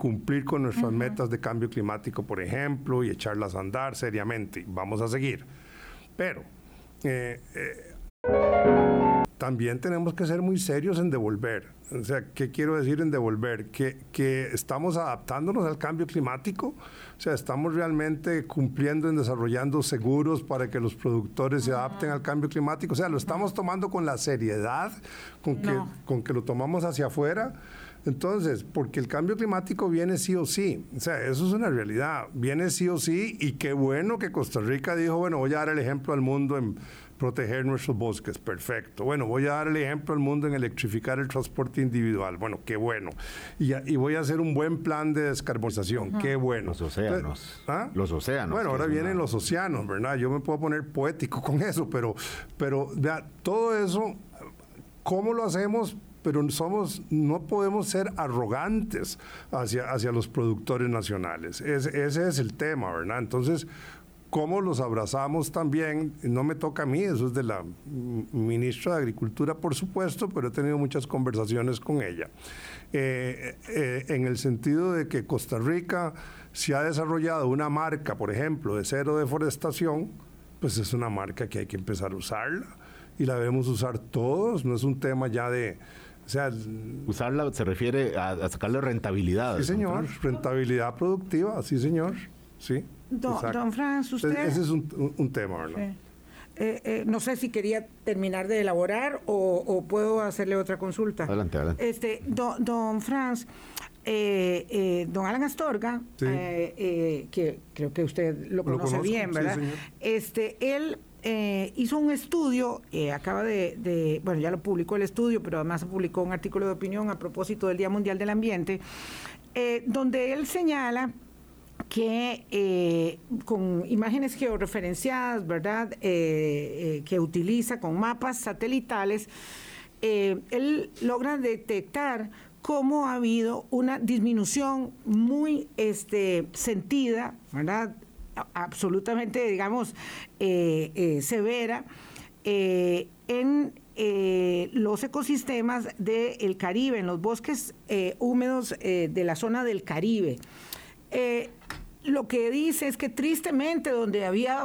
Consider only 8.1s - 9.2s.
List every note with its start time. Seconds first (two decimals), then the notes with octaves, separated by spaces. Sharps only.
8.24 C#2 B4
8.33 C#5
8.43 D5
8.52 F5
8.64 C#3 F#3 B3
8.77 G#5
9.00 A5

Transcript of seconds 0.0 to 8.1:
cumplir con nuestras metas de cambio climático, por ejemplo, y echarlas a andar seriamente. Vamos a seguir. Pero eh, eh,